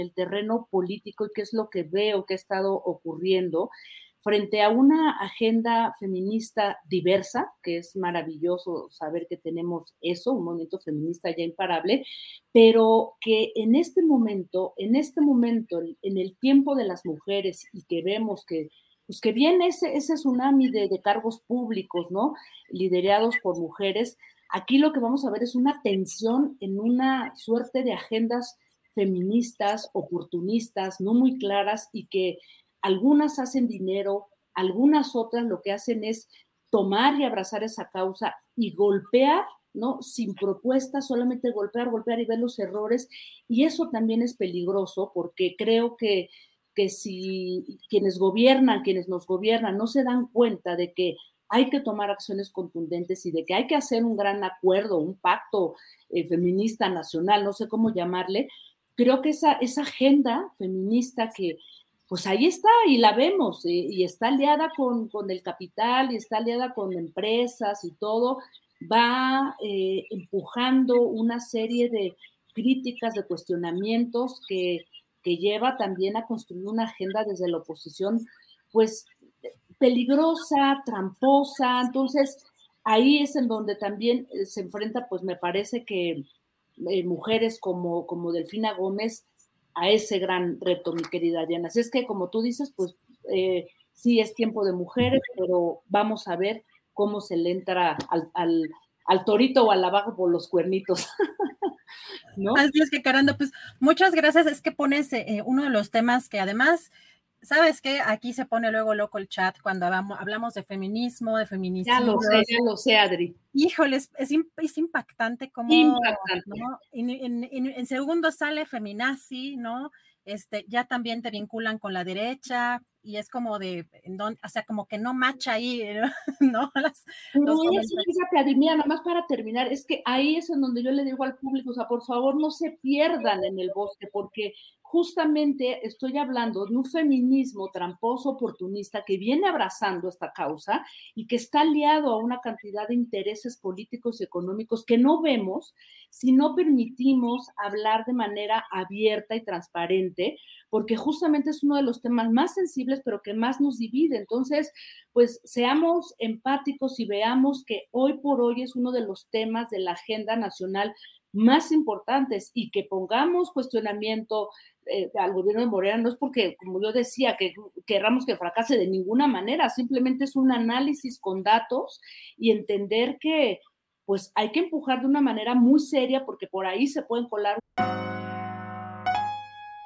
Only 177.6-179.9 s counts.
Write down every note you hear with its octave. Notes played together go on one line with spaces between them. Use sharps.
G#2 F#3 C4 F#5
F#5
G#5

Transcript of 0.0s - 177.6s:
el terreno político y que es lo que veo que ha estado ocurriendo frente a una agenda feminista diversa, que es maravilloso saber que tenemos eso, un movimiento feminista ya imparable, pero que en este momento, en este momento, en el tiempo de las mujeres y que vemos que pues que viene ese, ese tsunami de, de cargos públicos, ¿no? Liderados por mujeres, aquí lo que vamos a ver es una tensión en una suerte de agendas feministas, oportunistas, no muy claras y que algunas hacen dinero, algunas otras lo que hacen es tomar y abrazar esa causa y golpear, ¿no? Sin propuesta, solamente golpear, golpear y ver los errores. Y eso también es peligroso porque creo que, que si quienes gobiernan, quienes nos gobiernan, no se dan cuenta de que hay que tomar acciones contundentes y de que hay que hacer un gran acuerdo, un pacto eh, feminista nacional, no sé cómo llamarle, creo que esa, esa agenda feminista que, pues ahí está y la vemos y, está aliada con, el capital y está aliada con empresas y todo, va eh, empujando una serie de críticas, de cuestionamientos que, que lleva también a construir una agenda desde la oposición, pues peligrosa, tramposa, entonces ahí es en donde también eh, se enfrenta, pues me parece que eh, mujeres como, como Delfina Gómez a ese gran reto, mi querida Diana. Así es que, como tú dices, pues eh, sí es tiempo de mujeres, pero vamos a ver cómo se le entra al, al, torito o al abajo por los cuernitos. ¿No? Así es que, caramba, pues muchas gracias. Es que pones eh, uno de los temas que además ¿Sabes qué? Aquí se pone luego loco el chat cuando hablamos, de feminismo, de feminismo. Ya lo sé, ya lo sé, Adri. Híjole, es, es, impactante como... Impactante. En, segundo sale feminazi, ¿no? Este, ya también te vinculan con la derecha y es como de, en o sea, como que no macha ahí, ¿no? Las, no, fíjate, Adri, mira, nada más para terminar, es que ahí es en donde yo le digo al público, o sea, por favor no se pierdan en el bosque, porque justamente estoy hablando de un feminismo tramposo oportunista que viene abrazando esta causa y que está aliado a una cantidad de intereses políticos y económicos que no vemos si no permitimos hablar de manera abierta y transparente, porque justamente es uno de los temas más sensibles, pero que más nos divide. Entonces, pues seamos empáticos y veamos que hoy por hoy es uno de los temas de la agenda nacional más importantes y que pongamos cuestionamiento eh, al gobierno de Morena no es porque, como yo decía, que querramos que fracase de ninguna manera, simplemente es un análisis con datos y entender que pues hay que empujar de una manera muy seria porque por ahí se pueden colar